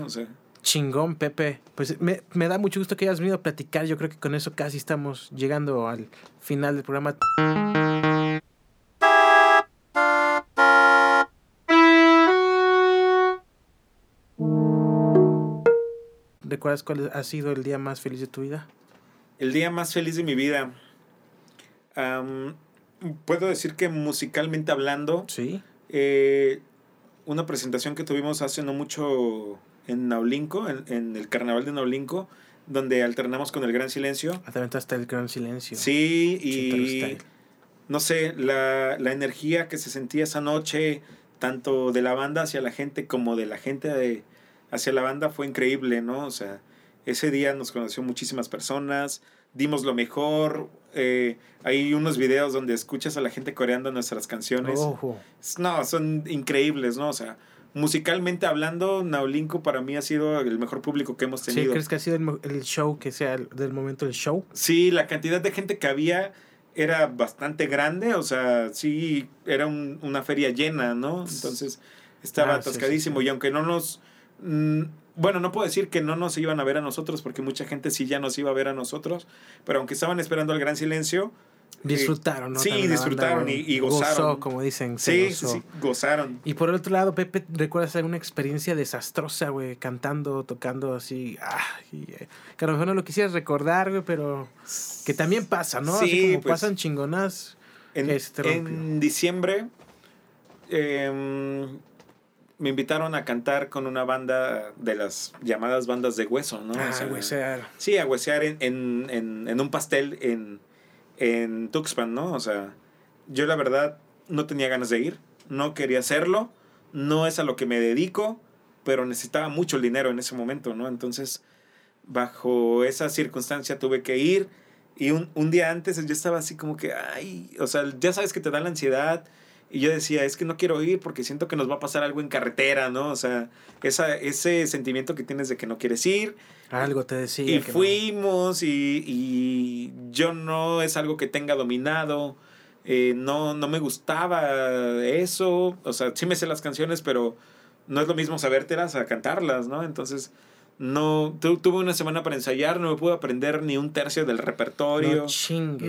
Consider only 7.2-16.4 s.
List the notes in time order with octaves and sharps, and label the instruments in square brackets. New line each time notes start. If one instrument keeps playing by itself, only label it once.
[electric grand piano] E6
D#3
G#3
D#3
D#3
[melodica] E4 G4 G#4 E5
D4 F4 F5
C#4 F4 A#4
[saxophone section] E4
F#4
[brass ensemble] D#3 A3
[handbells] F#4
A#4